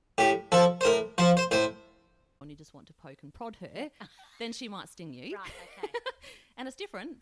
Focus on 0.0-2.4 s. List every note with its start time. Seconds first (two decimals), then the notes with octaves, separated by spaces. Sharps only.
0.18 A2 G4
0.52 F3 A4
0.81 C5
0.85 A2 A#4
1.18 F3 C5
1.37 C5
1.51 A2 C5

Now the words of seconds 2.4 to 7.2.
and you just want to poke and prod her, then she might sting you. Right, okay. And it's different.